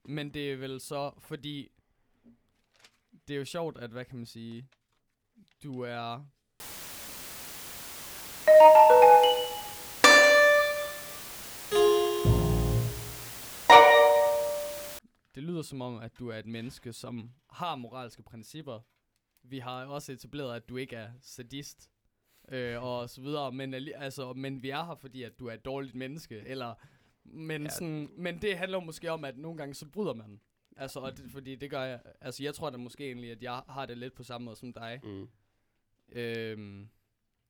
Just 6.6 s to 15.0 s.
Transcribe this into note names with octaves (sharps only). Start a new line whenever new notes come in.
D#5
A#5
A5
B4
G#5
F#7
D5
F4 G#4
A#1 A#2 D#3
A#4 D5 F#5 A#5